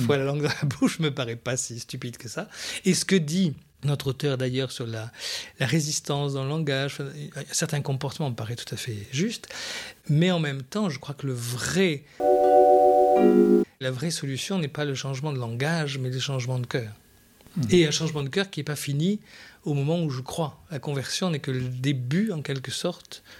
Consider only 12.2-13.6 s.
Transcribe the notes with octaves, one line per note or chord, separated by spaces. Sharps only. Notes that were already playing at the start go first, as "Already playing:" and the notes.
Already playing: D4 F#4 B4 D5 F#5
D4 F#4 B4 D5 F#5
G3 B3 D4 F4 G#4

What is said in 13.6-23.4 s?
la vraie solution n'est pas le changement de langage, mais le changement de cœur. Et un changement de cœur qui n'est pas fini au moment où je crois. La conversion n'est que le début, en quelque sorte,